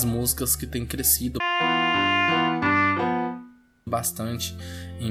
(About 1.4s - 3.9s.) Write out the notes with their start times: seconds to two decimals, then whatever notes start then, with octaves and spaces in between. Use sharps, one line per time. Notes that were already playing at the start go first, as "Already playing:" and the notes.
Already playing: F4
1.60 E3 B3
1.94 G2
2.28 E3 B3
2.62 G2 D4
2.97 F3 B3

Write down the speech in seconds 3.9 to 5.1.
bastante em